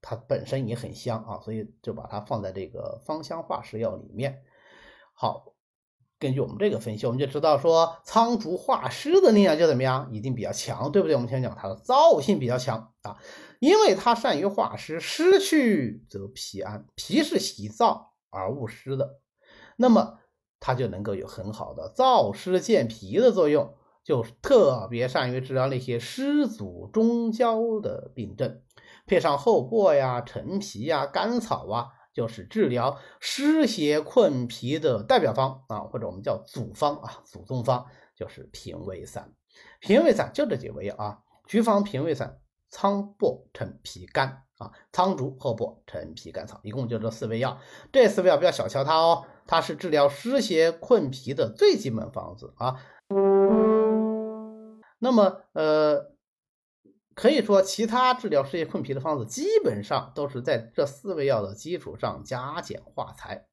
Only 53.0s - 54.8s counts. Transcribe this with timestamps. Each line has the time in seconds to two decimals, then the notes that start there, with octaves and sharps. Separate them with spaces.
53.11 G3
53.49 A3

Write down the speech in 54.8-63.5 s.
那么，呃，可以说其他治疗湿邪困脾的方子，基本上都是在这四味药的基础上加减化裁。